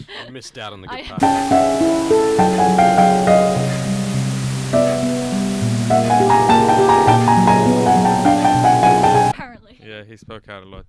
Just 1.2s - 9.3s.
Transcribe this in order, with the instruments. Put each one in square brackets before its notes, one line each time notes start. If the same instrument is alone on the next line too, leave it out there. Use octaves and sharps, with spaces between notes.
[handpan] C#4 [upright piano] G5 A5
[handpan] C#4 [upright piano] E5 F#5
[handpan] E4
A4
[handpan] F#3 [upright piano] G5 A5
[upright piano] F#5 G#5
[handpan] F#3
[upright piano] F5 G5
[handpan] F#3 [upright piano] F5 G5
[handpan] F#3 [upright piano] D#5 F5
[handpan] C3
G3
C3
C3
[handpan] B3 [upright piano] D5 E5
[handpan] B3
G3
A#2
[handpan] A#3 [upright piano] E5 F#5
[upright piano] F#5 G#5
[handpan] G4
[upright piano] G#5 A#5
[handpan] A#3 [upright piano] G5 A5
[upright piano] G5 A5
[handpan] G4
[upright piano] G#5 A#5
[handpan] A#2 [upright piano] G5 A5
[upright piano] G#5 A#5
[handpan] F#3
[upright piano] G#5 A#5
[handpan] B3
[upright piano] F#5 G#5
[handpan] F#3
[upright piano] G5 A5
[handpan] D4 [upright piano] F5 G5
[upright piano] G5 A5
[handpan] B2
[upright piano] F#5 G#5
[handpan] F#3 [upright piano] F#5 G#5
[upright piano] G5 A5
[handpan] B2 [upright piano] G#5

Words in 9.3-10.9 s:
apparently. Yeah, he spoke out a lot.